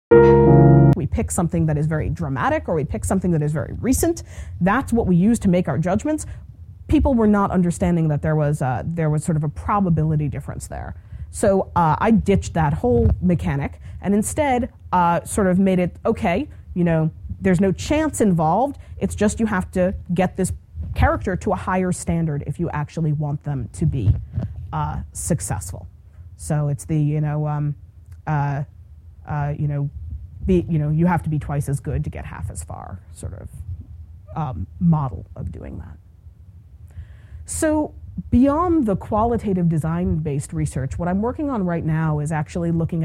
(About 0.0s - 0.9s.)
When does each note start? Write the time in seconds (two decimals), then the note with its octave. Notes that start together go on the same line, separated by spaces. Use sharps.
0.11 C#2 A#4
0.43 C#3 E3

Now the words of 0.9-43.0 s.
We pick something that is very dramatic or we pick something that is very recent. That's what we use to make our judgments. People were not understanding that there was, a, there was sort of a probability difference there. So uh, I ditched that whole mechanic and instead uh, sort of made it okay, you know, there's no chance involved. It's just you have to get this character to a higher standard if you actually want them to be uh, successful. So it's the you know um, uh, uh, you know be you know you have to be twice as good to get half as far sort of um, model of doing that. So beyond the qualitative design based research, what I'm working on right now is actually looking